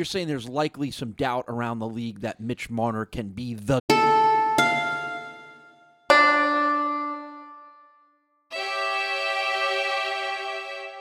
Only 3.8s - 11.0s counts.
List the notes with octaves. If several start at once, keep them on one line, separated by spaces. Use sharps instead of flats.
A4
F5
D4
G4 C#5 E5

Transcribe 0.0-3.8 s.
you're saying there's likely some doubt around the league that Mitch Marner can be the